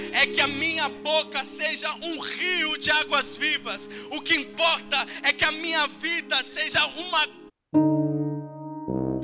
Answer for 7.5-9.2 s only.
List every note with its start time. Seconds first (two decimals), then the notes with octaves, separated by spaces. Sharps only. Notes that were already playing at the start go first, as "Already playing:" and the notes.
7.74 D3 D#4
8.88 C2